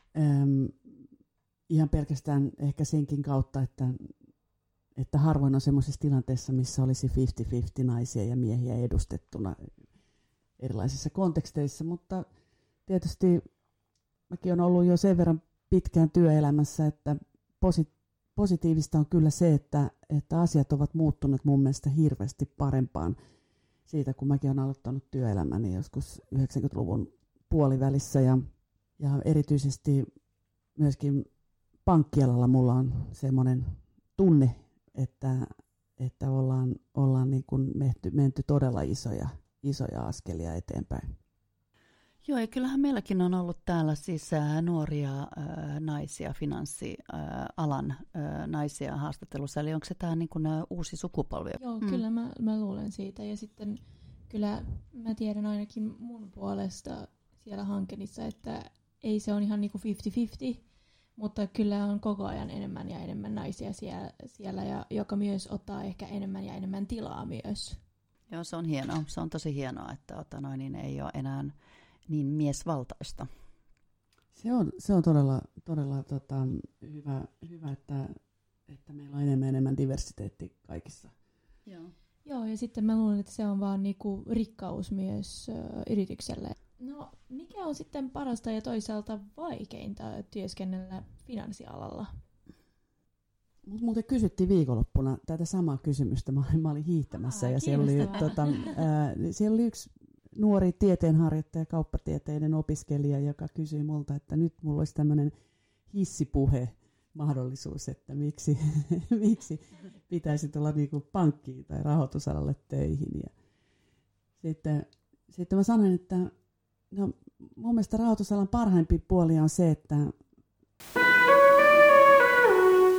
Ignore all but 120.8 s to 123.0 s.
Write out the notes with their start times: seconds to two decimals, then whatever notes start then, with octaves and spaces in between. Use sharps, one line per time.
120.97 B4
121.28 C#5
121.58 D5
121.89 C#5
122.20 B4
122.50 F#4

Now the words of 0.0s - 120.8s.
Ähm, ihan pelkästään ehkä senkin kautta, että, että harvoin on semmoisessa tilanteessa, missä olisi 50-50 naisia ja miehiä edustettuna erilaisissa konteksteissa, mutta tietysti mäkin on ollut jo sen verran pitkään työelämässä, että posi- positiivista on kyllä se, että, että asiat ovat muuttuneet mun mielestä hirveästi parempaan siitä, kun mäkin olen aloittanut työelämäni joskus 90-luvun puolivälissä ja, ja erityisesti myöskin pankkialalla mulla on semmoinen tunne, että, että ollaan, ollaan niin kuin menty, menty todella isoja, isoja askelia eteenpäin. Joo, ja kyllähän meilläkin on ollut täällä siis nuoria äh, naisia, finanssialan äh, naisia haastattelussa. Eli onko se tämä niin kuin, uusi sukupolvi? Joo, mm. kyllä mä, mä luulen siitä. Ja sitten kyllä mä tiedän ainakin mun puolesta siellä hankenissa, että ei se on ihan niin kuin 50-50, mutta kyllä on koko ajan enemmän ja enemmän naisia siellä, siellä ja joka myös ottaa ehkä enemmän ja enemmän tilaa myös. Joo, se on hienoa. Se on tosi hienoa, että ota noin, niin ei ole enää niin miesvaltaista. Se on, se on todella, todella tota, hyvä, hyvä että, että meillä on enemmän enemmän diversiteetti kaikissa. Joo. Joo, ja sitten mä luulen, että se on vaan niinku rikkaus myös ö, yritykselle. No, mikä on sitten parasta ja toisaalta vaikeinta työskennellä finanssialalla? Mut muuten kysyttiin viikonloppuna tätä samaa kysymystä. Mä olin, mä olin hiihtämässä Aa, ja siellä oli, tota, ää, siellä oli yksi nuori tieteenharjoittaja, kauppatieteiden opiskelija, joka kysyi multa, että nyt mulla olisi tämmöinen hissipuhe mahdollisuus, että miksi, miksi pitäisi tulla niin kuin pankkiin tai rahoitusalalle töihin. Ja sitten, sitten mä sanoin, että no, mun mielestä rahoitusalan parhaimpi puoli on se, että